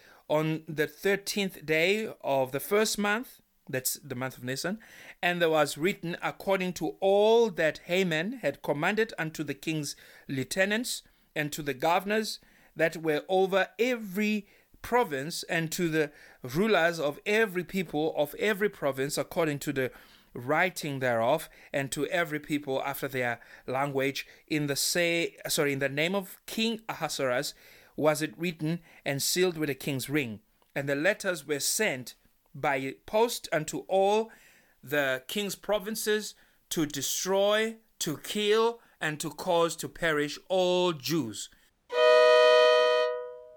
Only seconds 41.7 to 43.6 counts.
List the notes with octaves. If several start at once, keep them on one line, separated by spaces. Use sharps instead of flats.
B4 D#5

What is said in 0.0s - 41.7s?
on the thirteenth day of the first month, that's the month of Nisan, and there was written according to all that Haman had commanded unto the king's lieutenants and to the governors that were over every province and to the rulers of every people of every province according to the writing thereof and to every people after their language in the say sorry in the name of king ahasuerus was it written and sealed with a king's ring. And the letters were sent by post unto all the king's provinces to destroy, to kill, and to cause to perish all Jews,